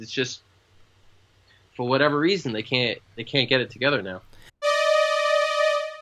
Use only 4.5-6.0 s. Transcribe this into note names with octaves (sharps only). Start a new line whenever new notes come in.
D5 D#5